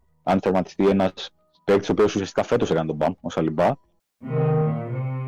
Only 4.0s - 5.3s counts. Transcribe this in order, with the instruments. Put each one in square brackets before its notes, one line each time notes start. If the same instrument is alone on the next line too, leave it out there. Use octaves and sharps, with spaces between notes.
[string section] C3 [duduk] D#3
[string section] A#2
C3